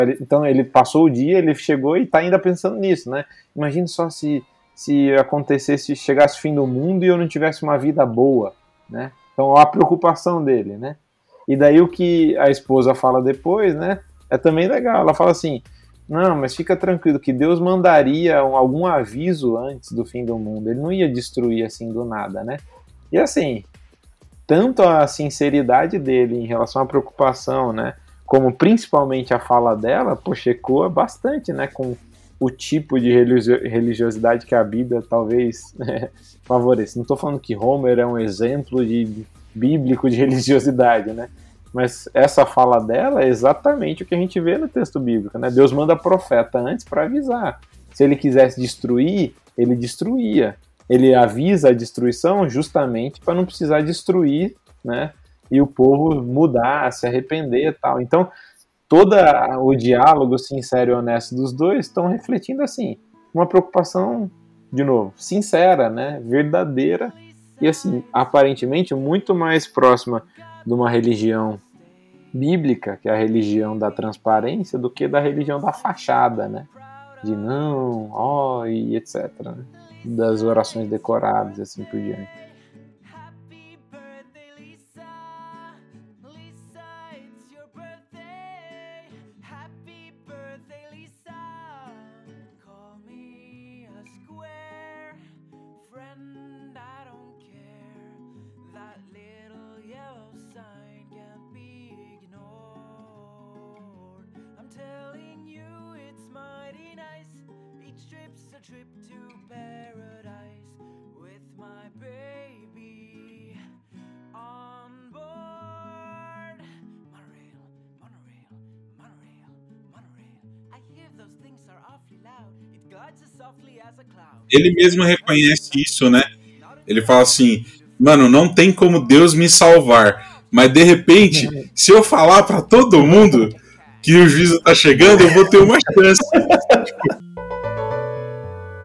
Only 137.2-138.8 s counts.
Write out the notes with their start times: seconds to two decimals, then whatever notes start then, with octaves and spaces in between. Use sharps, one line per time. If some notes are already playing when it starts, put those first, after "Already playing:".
Already playing: F3
137.37 A1 B4
137.51 B4
137.63 A2 B4 D5
137.77 A4 C#5
137.91 B2 B4 D5
138.17 B2
138.44 F#2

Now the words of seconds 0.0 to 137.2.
Ele, então ele passou o dia, ele chegou e tá ainda pensando nisso, né? Imagine só se, se acontecesse, chegasse o fim do mundo e eu não tivesse uma vida boa, né? Então a preocupação dele, né? E daí o que a esposa fala depois, né? É também legal. Ela fala assim: não, mas fica tranquilo que Deus mandaria algum aviso antes do fim do mundo. Ele não ia destruir assim do nada, né? E assim, tanto a sinceridade dele em relação à preocupação, né? Como principalmente a fala dela, poxa, ecoa bastante, né? Com o tipo de religiosidade que a Bíblia talvez né, favoreça. Não estou falando que Homer é um exemplo de bíblico de religiosidade, né? Mas essa fala dela é exatamente o que a gente vê no texto bíblico, né? Deus manda profeta antes para avisar. Se ele quisesse destruir, ele destruía. Ele avisa a destruição justamente para não precisar destruir, né? E o povo mudar, se arrepender tal. Então, todo o diálogo sincero e honesto dos dois estão refletindo assim, uma preocupação de novo, sincera, né, verdadeira e assim, aparentemente muito mais próxima de uma religião bíblica, que é a religião da transparência, do que da religião da fachada, né? De não, ó, oh, e etc. Né? Das orações decoradas e assim por diante. Ele mesmo reconhece isso, né? Ele fala assim: mano, não tem como Deus me salvar. Mas de repente, se eu falar para todo mundo que o juízo tá chegando, eu vou ter uma chance.